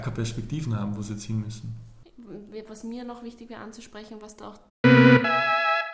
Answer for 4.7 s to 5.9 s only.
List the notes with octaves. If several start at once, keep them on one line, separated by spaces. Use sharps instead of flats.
C3 A#3 B3 B4
E5 G#5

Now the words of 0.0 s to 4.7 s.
keine Perspektiven haben, wo sie jetzt hin müssen was mir noch wichtig wäre anzusprechen, was da auch,